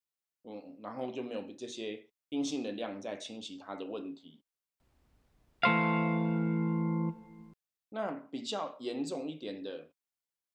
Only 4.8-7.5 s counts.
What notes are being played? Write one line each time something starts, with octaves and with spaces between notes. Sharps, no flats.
E3 A3 C5 F5